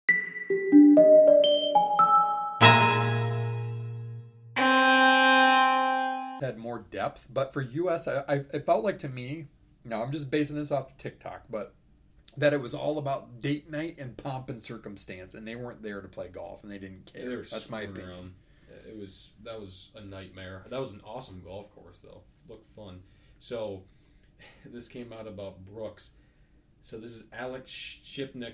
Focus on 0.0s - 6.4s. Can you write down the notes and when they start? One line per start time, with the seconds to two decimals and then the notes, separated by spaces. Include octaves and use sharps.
0.09 B6
0.50 G4
0.72 D4
0.97 D#5
1.27 D5
1.44 G7
1.75 G#5
1.99 E6
2.61 A#2 G#3 E5 G#5 A#5
4.56 C4 G#5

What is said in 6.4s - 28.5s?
had more depth, but for U.S., I, I, it felt like to me. Now I'm just basing this off of TikTok, but that it was all about date night and pomp and circumstance, and they weren't there to play golf, and they didn't care. they That's my opinion. around. It was that was a nightmare. That was an awesome golf course though. Looked fun. So this came out about Brooks. So this is Alex Shipnuck.